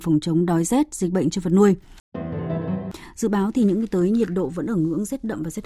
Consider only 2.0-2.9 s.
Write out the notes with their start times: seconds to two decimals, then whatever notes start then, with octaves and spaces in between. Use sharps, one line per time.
2.14 E2 C4
2.32 D3 D4
2.38 C3
2.50 E3 E4
2.62 E3
2.67 F#3 F#4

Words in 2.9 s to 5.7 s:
Dự báo thì những ngày tới nhiệt độ vẫn ở ngưỡng rét đậm và rét